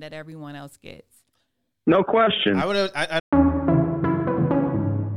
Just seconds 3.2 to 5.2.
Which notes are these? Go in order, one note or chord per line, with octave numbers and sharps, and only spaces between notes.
E2 C#4
C#3 E3 E4
F#2 E4
B3
C#3 E3
C#4
G#2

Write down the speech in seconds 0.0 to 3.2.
that everyone else gets no question. I would I,